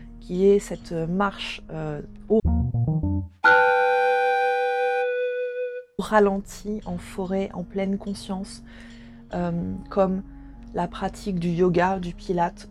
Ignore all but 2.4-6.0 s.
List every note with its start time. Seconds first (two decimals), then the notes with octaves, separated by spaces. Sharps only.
2.44 D#2 F3 F#3 A#3
2.60 B2
2.74 A#2
2.87 D#3 F3
3.03 F2 G3 D4
3.44 B4 G5 A5 F6 F#6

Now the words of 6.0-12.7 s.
ralenti, en forêt, en pleine conscience, euh, comme la pratique du yoga, du pilate